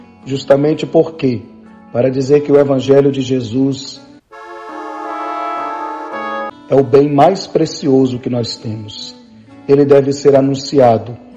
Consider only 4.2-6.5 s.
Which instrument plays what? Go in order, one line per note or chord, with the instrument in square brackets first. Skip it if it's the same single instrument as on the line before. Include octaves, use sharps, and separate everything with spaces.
[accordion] F4 A4 C#5
[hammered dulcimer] D#4 G#4
[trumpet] E4 [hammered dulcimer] F5
[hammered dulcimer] D4 D#4 A#4
[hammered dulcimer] A2 G#4 B4 [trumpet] C#5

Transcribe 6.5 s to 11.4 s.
é o bem mais precioso que nós temos. Ele deve ser anunciado,